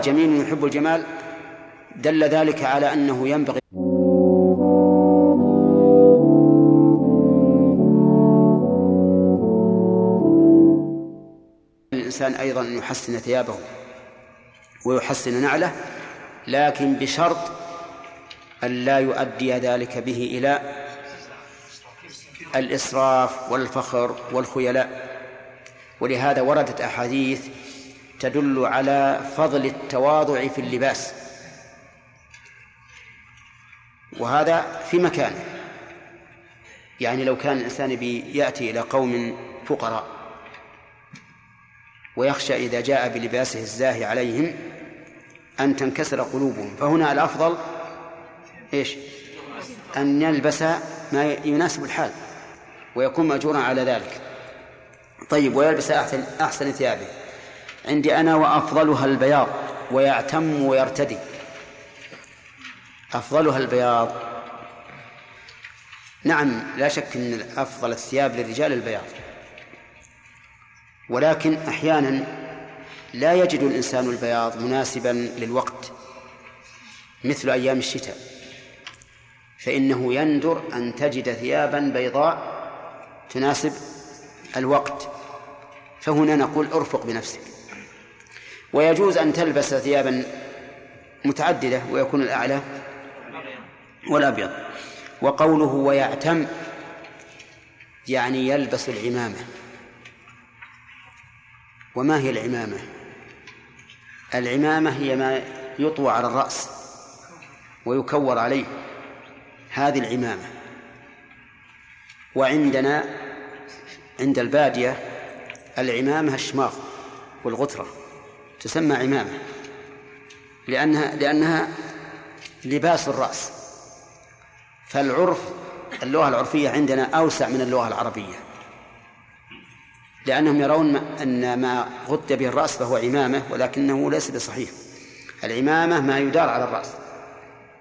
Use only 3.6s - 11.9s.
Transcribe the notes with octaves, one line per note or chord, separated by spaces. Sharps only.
F#2 F#3 C4
F#2 F#3 B3 D4
G2 E3 B3
D3 A3 C4 E4
F#2 D3 A3 C4
D3 F#3 A3
F#2 F#3 B3
A2 F#3 A3
G2 D3 A3 C4 E4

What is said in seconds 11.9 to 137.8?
للإنسان أيضا أن يحسن ثيابه ويحسن نعله لكن بشرط أن لا يؤدي ذلك به إلى الإسراف والفخر والخيلاء. ولهذا وردت أحاديث تدل على فضل التواضع في اللباس. وهذا في مكانه يعني لو كان الإنسان يأتي إلى قوم فقراء ويخشى إذا جاء بلباسه الزاهي عليهم أن تنكسر قلوبهم فهنا الأفضل إيش؟ أن يلبس ما يناسب الحال ويكون مأجورا على ذلك. طيب ويلبس أحسن, أحسن ثيابه عندي أنا وأفضلها البياض ويعتم ويرتدي. أفضلها البياض. نعم لا شك أن أفضل الثياب للرجال البياض. ولكن أحيانا لا يجد الإنسان البياض مناسبا للوقت مثل أيام الشتاء. فإنه يندر أن تجد ثيابا بيضاء تناسب الوقت فهنا نقول ارفق بنفسك. ويجوز أن تلبس ثيابا متعددة ويكون الأعلى والأبيض. وقوله ويعتم يعني يلبس العمامة. وما هي العمامة؟ العمامة هي ما يطوى على الرأس ويكور عليه. هذه العمامة. وعندنا عند البادية العمامة الشماغ والغترة تسمى عمامة لأنها لأنها لباس الرأس. فالعرف اللغة العرفية عندنا أوسع من اللغة العربية لأنهم يرون أن ما غطي به الرأس فهو عمامة ولكنه ليس بصحيح. العمامة ما يدار على الرأس.